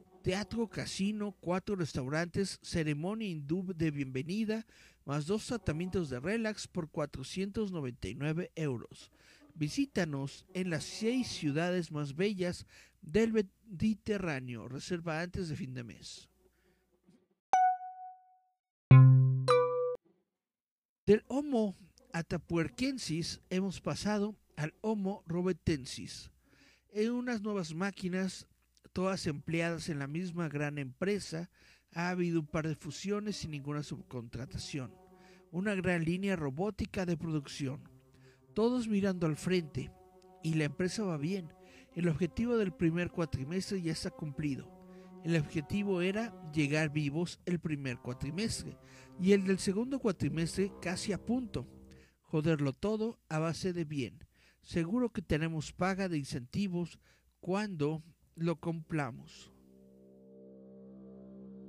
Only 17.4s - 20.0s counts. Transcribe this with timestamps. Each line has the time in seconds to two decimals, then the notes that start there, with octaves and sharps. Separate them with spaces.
17.53 F#5
18.91 C3
19.48 B4 D6